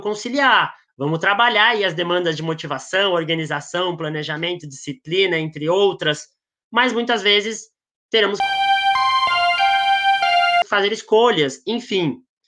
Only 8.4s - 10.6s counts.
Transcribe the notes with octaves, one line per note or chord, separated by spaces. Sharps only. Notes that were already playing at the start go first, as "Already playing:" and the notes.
Already playing: G5
C6
F5
G5
F5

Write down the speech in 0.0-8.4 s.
conciliar. Vamos trabalhar aí as demandas de motivação, organização, planejamento, disciplina, entre outras, mas muitas vezes teremos